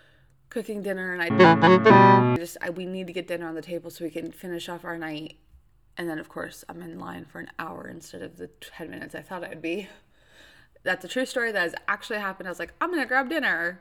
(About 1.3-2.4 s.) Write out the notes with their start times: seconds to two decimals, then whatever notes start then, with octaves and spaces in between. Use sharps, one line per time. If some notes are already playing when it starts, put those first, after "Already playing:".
Already playing: A2 C#3
1.39 F#3
1.45 E3
1.62 E3
1.68 F#3
1.86 A3
1.90 B2 G3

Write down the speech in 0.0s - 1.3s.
cooking dinner. And I